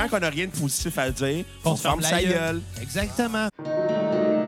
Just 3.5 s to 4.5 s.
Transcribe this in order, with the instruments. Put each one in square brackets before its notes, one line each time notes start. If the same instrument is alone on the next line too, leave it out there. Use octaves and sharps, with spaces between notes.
[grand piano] D#3
[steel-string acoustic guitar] D#4
[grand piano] F#3
[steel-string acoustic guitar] A3
[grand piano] G3
[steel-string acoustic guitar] D#3 [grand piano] F#3